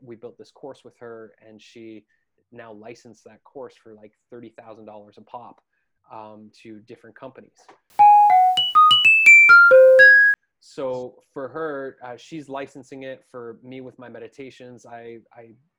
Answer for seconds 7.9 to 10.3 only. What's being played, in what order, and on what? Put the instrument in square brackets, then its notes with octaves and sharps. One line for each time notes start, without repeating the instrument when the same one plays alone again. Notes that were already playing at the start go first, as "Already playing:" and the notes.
[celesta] G#5
F#5
F#7
D#6
F#7
E7
D7
F6
C5
G#6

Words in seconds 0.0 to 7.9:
We built this course with her, and she now licensed that course for like thirty thousand dollars a pop um, to different companies.